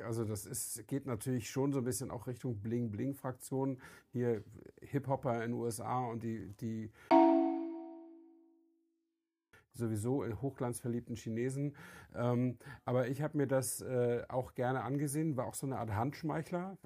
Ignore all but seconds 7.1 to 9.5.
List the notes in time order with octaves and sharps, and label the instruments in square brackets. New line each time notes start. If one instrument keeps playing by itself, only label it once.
[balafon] C#4 E4 E5 F#5 A#5